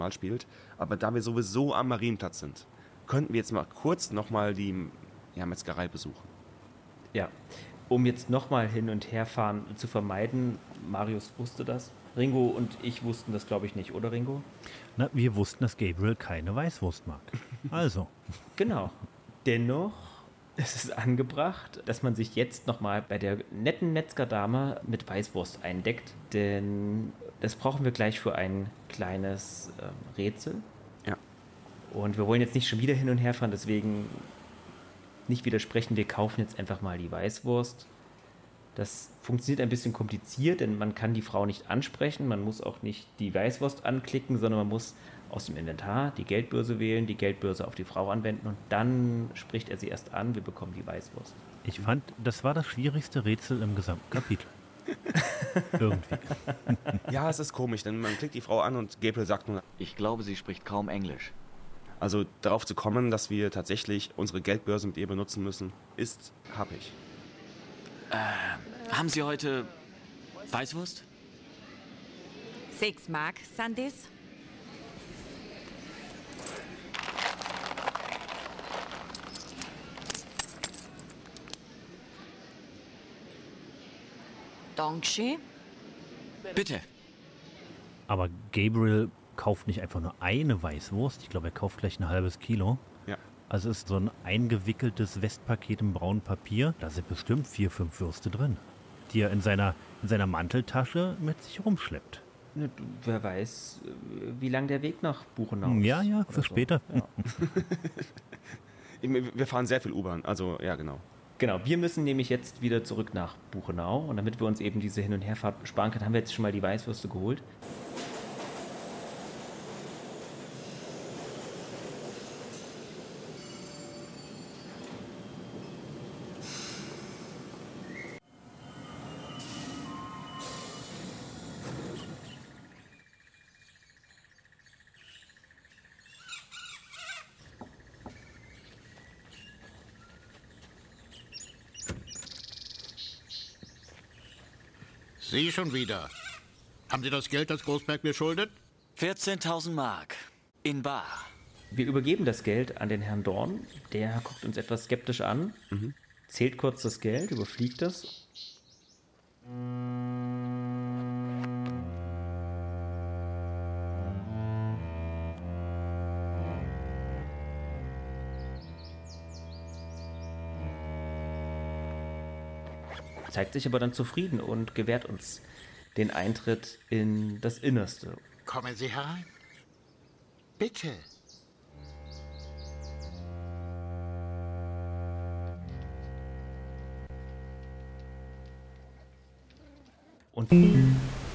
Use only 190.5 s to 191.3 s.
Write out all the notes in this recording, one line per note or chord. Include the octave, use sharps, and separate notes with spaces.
F3
G#3
C3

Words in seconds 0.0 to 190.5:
Mal spielt. Aber da wir sowieso am Marienplatz sind, könnten wir jetzt mal kurz nochmal die ja, Metzgerei besuchen. Ja, um jetzt nochmal hin und her fahren zu vermeiden, Marius wusste das, Ringo und ich wussten das, glaube ich, nicht, oder Ringo? Na, wir wussten, dass Gabriel keine Weißwurst mag. Also. genau. Dennoch ist es angebracht, dass man sich jetzt nochmal bei der netten Metzgerdame mit Weißwurst eindeckt, denn das brauchen wir gleich für ein kleines äh, Rätsel. Ja. Und wir wollen jetzt nicht schon wieder hin und her fahren, deswegen nicht widersprechen, wir kaufen jetzt einfach mal die Weißwurst Das funktioniert ein bisschen kompliziert, denn man kann die Frau nicht ansprechen, man muss auch nicht die Weißwurst anklicken, sondern man muss aus dem Inventar die Geldbörse wählen, die Geldbörse auf die Frau anwenden und dann spricht er sie erst an, wir bekommen die Weißwurst. Ich fand, das war das schwierigste Rätsel im gesamten Kapitel. Irgendwie. Ja, es ist komisch, denn man klickt die Frau an und Gabriel sagt nur. Ich glaube, sie spricht kaum Englisch. Also darauf zu kommen, dass wir tatsächlich unsere Geldbörse mit ihr benutzen müssen, ist happig. Äh, haben Sie heute Weißwurst? Sechs Mark, Sandis? Dankeschön. Bitte. Aber Gabriel kauft nicht einfach nur eine Weißwurst. Ich glaube, er kauft gleich ein halbes Kilo. Ja. Also es ist so ein eingewickeltes Westpaket im braunen Papier. Da sind bestimmt vier, fünf Würste drin, die er in seiner, in seiner Manteltasche mit sich rumschleppt. Ne, du, Wer weiß, äh, wie lang der Weg nach Buchenau ist. Ja, ja, für später. Ja. Wir fahren sehr viel U-Bahn, also ja, genau. Genau, wir müssen nämlich jetzt wieder zurück nach Buchenau und damit wir uns eben diese Hin- und Herfahrt sparen können, haben wir jetzt schon mal die Weißwürste geholt. Sie schon wieder. Haben Sie das Geld, das Großberg mir schuldet? 14.000 Mark. In Bar. Wir übergeben das Geld an den Herrn Dorn. Der guckt uns etwas skeptisch an, zählt kurz das Geld, überfliegt das. Zeigt sich aber dann zufrieden und gewährt uns den Eintritt in das Innerste. Kommen Sie herein. Bitte. Und